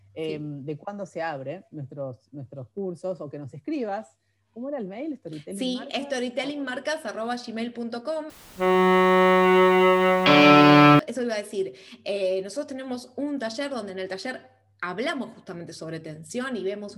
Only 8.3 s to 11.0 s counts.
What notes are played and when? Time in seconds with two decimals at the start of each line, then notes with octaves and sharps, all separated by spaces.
8.58 F#3
10.27 D3